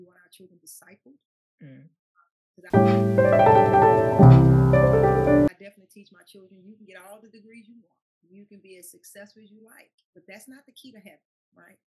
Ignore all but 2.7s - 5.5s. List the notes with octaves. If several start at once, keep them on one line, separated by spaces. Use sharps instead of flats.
A2 G3 G4 G5
C5
D5
E5
G5
A4 A5
G4 G5
G4 G5
A4 A5
A5
C2 C3 E3 G3 G4 G5
D5
C5
A4
G4
A4
D4 D5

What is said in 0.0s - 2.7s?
want our children discipled. Because mm.